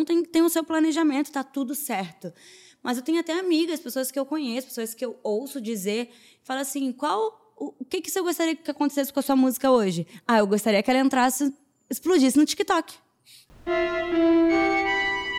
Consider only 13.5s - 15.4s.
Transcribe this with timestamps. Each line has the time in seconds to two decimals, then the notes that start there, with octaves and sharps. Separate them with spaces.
13.67 F4 E5
14.12 E4
14.50 G4 C#7
14.87 B5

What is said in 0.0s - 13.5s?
tem, tem o seu planejamento, tá tudo certo. Mas eu tenho até amigas, pessoas que eu conheço, pessoas que eu ouço dizer, fala assim, qual o, o que que você gostaria que acontecesse com a sua música hoje? Ah, eu gostaria que ela entrasse, explodisse no TikTok.